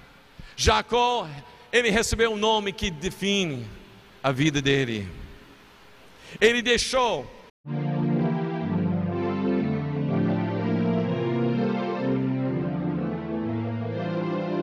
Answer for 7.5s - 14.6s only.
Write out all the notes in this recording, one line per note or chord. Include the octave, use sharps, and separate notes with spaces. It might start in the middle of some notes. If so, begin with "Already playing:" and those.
D3 F3 A#3
E3 A#3 E4 G4
G2 D3 F3
G3 C4 F4 A4
F2 D3 A3
A2 F3 A3 D4 G4
A2 F3 A#3 E4 A#4
C3 E3 A#3 F4 A#4
G3 A#3 F4 A4 C5
C3 G3 C4
E2 D3 F3
E2 E3 A3
A2 E3 A#3
E3 G3 D4 F4 C5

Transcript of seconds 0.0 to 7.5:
Jacó, ele recebeu um nome que define a vida dele. Ele deixou